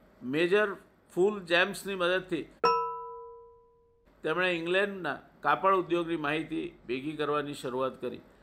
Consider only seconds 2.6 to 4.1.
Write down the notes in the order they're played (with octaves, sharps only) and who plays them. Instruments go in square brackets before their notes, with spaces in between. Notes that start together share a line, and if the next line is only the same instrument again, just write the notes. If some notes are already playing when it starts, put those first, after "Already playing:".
[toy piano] A#4 B5